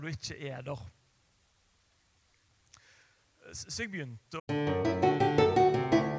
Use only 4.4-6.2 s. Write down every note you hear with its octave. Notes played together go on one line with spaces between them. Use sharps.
D3
F#2
F#2 E4
D3 F#4
D3 G4
F#2 A4
D2 F#4
C3
D2 E4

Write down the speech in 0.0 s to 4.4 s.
du ikke er der. Så jeg begynte